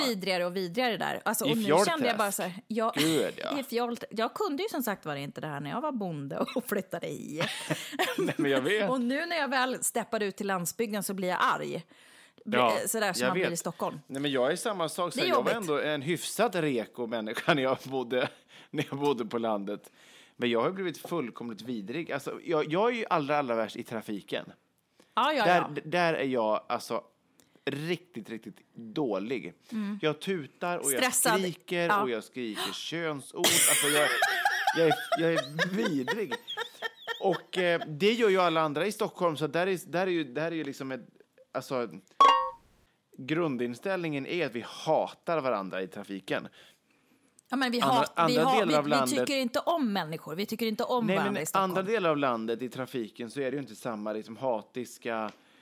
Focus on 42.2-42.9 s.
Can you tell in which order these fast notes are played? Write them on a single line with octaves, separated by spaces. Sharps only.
C#6 C5 A#5